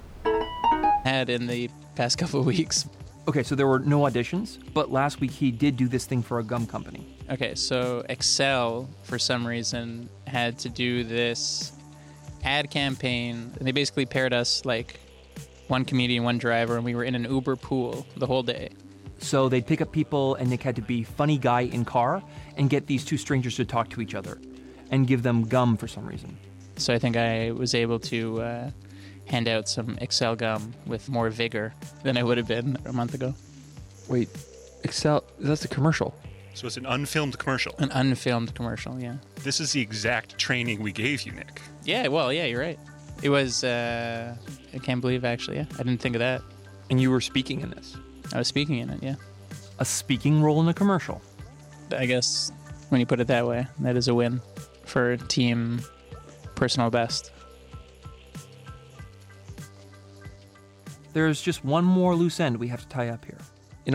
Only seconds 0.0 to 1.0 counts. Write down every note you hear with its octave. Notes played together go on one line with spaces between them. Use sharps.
E4 A4 B5
A#5
B5
A#5
D#4 F#4
G#5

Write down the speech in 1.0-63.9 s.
had in the past couple of weeks. Okay, so there were no auditions, but last week he did do this thing for a gum company. Okay, so Excel, for some reason, had to do this ad campaign. And they basically paired us like one comedian, one driver, and we were in an Uber pool the whole day. So they'd pick up people, and Nick had to be funny guy in car and get these two strangers to talk to each other and give them gum for some reason. So I think I was able to uh, hand out some Excel gum with more vigor than I would have been a month ago. Wait, Excel, that's a commercial. So it's an unfilmed commercial. An unfilmed commercial, yeah. This is the exact training we gave you, Nick. Yeah, well, yeah, you're right. It was, uh, I can't believe actually, yeah. I didn't think of that. And you were speaking in this? I was speaking in it, yeah. A speaking role in a commercial. I guess when you put it that way, that is a win for team personal best. There's just one more loose end we have to tie up here. In